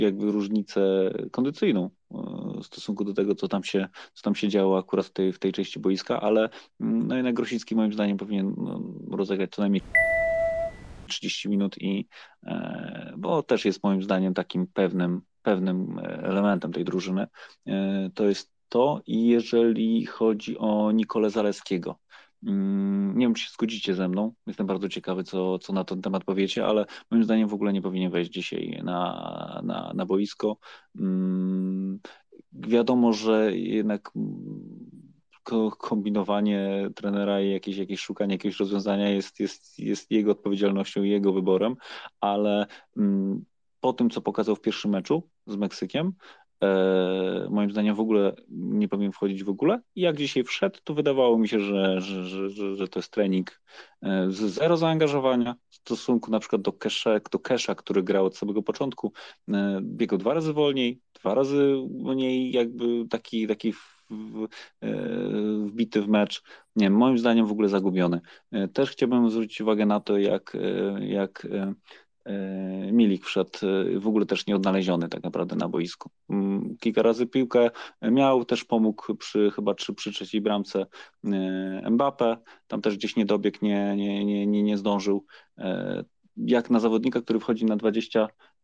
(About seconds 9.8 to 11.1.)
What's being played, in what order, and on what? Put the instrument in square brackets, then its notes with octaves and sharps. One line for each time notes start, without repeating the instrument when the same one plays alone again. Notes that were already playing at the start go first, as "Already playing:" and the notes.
[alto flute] E5 [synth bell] B6